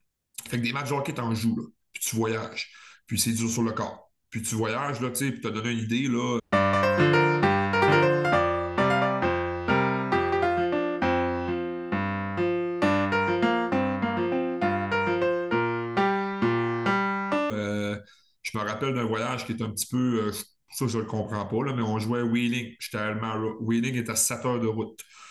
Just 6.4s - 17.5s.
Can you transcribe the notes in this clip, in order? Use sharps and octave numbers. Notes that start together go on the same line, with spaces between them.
G2 D5
D5
C5
D3 F3
A#4
G2 G4
A#4
G4
D3 F3 A#4
C5
F5
F2 D5
C3 G3 D5
F5
D5
F2 C5
C3 G3 A#4
F2 G4
G4
F4
F3
D4
F2 C4
F3
G2
F3
G2 D4
A#4
F3
A#3
G2 C4
A#3
F3
C4
G2 F4
A#4
F3
C5
A#2 A#4
G3 G4
A#2
G3
D4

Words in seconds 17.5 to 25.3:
Euh, je me rappelle d'un voyage qui est un petit peu... Ça, je le comprends pas, là, mais on jouait à Wheeling. J'étais à Wheeling est à 7 heures de route.